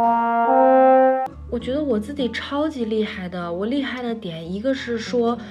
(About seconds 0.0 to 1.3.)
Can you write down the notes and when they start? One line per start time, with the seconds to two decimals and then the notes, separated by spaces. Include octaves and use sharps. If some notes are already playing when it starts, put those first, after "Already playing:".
Already playing: A#3
0.48 C4